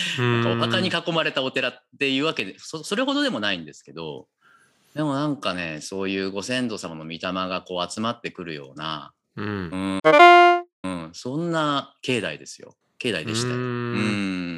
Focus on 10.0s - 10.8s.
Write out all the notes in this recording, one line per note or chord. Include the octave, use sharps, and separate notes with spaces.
D#3
D4
F4